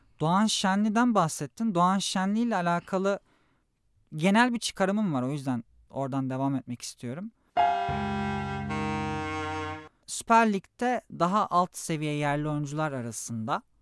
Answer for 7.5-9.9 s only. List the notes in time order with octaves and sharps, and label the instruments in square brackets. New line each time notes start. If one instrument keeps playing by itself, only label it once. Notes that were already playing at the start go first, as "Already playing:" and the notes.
[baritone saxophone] G3 [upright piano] F5 G#5
[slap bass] C#2 G#3 [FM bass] F#2
[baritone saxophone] D#3